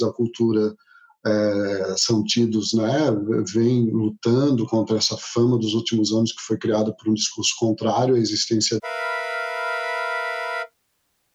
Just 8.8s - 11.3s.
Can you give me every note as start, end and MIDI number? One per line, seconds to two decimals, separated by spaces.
8.83 10.62 70
8.83 10.62 71
8.83 10.62 76
8.83 10.62 77
8.83 10.62 83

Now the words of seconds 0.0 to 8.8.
da cultura é, são tidos, né, vêm lutando contra essa fama dos últimos anos que foi criada por um discurso contrário à existência